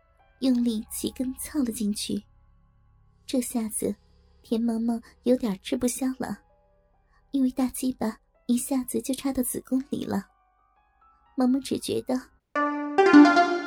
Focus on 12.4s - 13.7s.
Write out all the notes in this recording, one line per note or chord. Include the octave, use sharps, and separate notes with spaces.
D4
G4
F4
D4
F4
F4